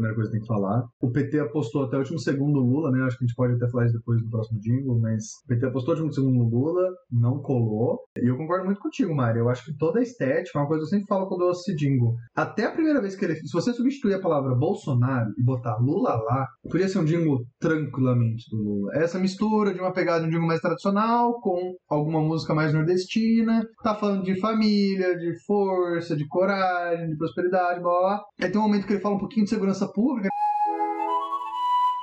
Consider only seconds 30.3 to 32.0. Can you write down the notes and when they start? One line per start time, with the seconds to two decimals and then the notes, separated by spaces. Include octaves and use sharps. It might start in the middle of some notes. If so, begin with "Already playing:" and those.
Already playing: G#5
30.65 E4 G#4 B4
30.98 A5
31.08 B5
31.19 C#6
31.30 C#6
31.38 B5
31.44 A5
31.52 B5